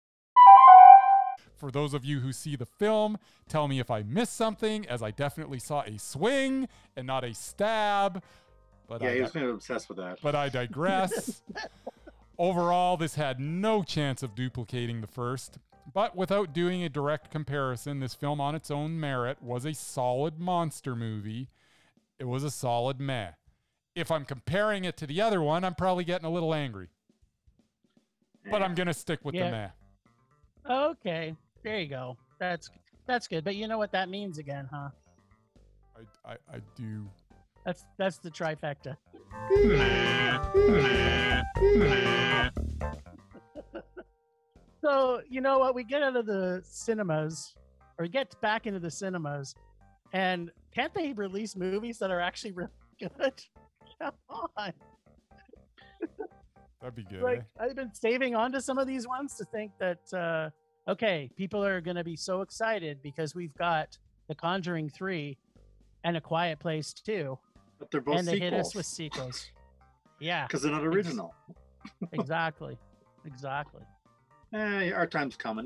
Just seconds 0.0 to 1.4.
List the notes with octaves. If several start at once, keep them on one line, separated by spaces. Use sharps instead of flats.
B5
G5
C6
F#5
G5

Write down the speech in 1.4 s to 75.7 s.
For those of you who see the film, tell me if I missed something, as I definitely saw a swing and not a stab. But Yeah, I he was kind of obsessed with that. but I digress. Overall, this had no chance of duplicating the first. But without doing a direct comparison, this film on its own merit was a solid monster movie. It was a solid meh. If I'm comparing it to the other one, I'm probably getting a little angry. But I'm going to stick with Yeah. the meh. Okay, there you go. That's that's good. But you know what that means again, huh? I, I, I do. That's that's the trifecta. So you know what? We get out of the cinemas, or get back into the cinemas, and can't they release movies that are actually really good? Come on! That'd be good. eh? Like I've been saving on to some of these ones to think that uh, okay, people are going to be so excited because we've got The Conjuring three and A Quiet Place two, But they're both and they hit us with sequels. Yeah, because they're not original. exactly. Exactly. Eh, our time's coming.